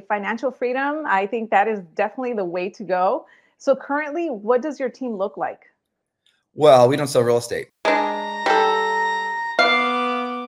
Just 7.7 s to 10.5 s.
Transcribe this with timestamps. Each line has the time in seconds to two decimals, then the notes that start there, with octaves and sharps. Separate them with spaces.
7.85 G#3 D4 A#5
8.46 G3 A4
9.59 B3 F5 D6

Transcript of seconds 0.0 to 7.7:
Financial freedom, I think that is definitely the way to go. So currently, what does your team look like? Well, we don't sell real estate.